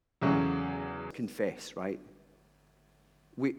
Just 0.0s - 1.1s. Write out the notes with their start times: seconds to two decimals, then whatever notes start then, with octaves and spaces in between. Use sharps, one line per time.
0.22 E2 C#3 F#3 A3 C#4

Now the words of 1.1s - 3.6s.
confess, right? We,